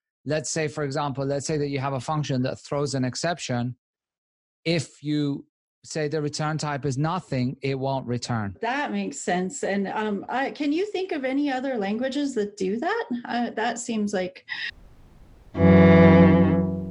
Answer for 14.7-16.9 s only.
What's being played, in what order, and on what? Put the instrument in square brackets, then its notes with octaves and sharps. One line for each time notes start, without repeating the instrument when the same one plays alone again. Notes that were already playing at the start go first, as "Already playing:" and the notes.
[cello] F#2 E3